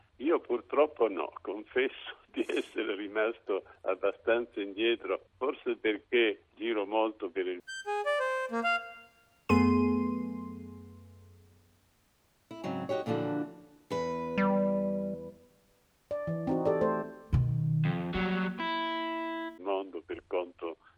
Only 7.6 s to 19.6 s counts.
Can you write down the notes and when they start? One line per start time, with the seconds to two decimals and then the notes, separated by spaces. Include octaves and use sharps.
7.68 G6
7.87 G#4
8.06 D5
8.19 C5
8.51 A#3
8.64 F5
9.49 F#2 A3 B3 G#4 C6 D#7
12.51 E4
12.64 G#2 C#3 F#3 C4
12.89 D#4 F#4 G4 C#5
13.06 A#2 D3 E3 F3 D4 F#4
13.90 E2 B4
14.38 G3
16.11 D5
16.27 E3
16.47 C4 D#4 F#4
16.65 G4 A4 D5
16.81 A3 A4 C5
17.33 B2 D#3
17.85 F2
18.14 F#3 G3 A#3
18.60 E4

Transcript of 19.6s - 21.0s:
mondo per conto